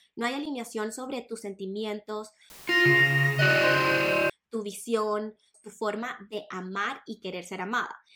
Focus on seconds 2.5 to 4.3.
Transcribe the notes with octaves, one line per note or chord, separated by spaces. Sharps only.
F4 A#6
C#3
F#4 D5 D#5 F#6
C5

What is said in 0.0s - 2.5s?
No hay alineación sobre tus sentimientos,